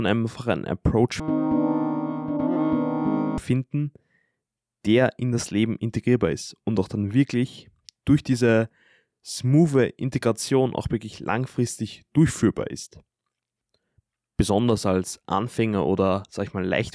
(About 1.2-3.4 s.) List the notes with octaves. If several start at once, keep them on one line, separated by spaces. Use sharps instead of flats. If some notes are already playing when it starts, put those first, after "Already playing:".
Already playing: D#3
C4 D#4
B3 D4
D4
D#3 C4 D#4
F3
D#3
B3 D4
G#3 C4